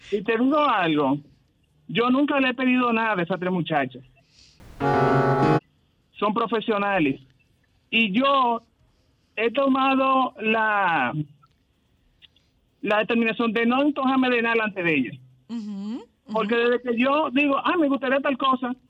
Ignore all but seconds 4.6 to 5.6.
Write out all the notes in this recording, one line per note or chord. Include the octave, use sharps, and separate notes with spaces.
C#3 A#3 C#4 F#4
C3
C#3
A#3 C#4 F#4
D#3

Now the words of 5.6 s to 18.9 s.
Son profesionales. Y yo he tomado la, la determinación de no antojarme de nada delante de ellas. Porque desde que yo digo, ah, me gustaría tal cosa,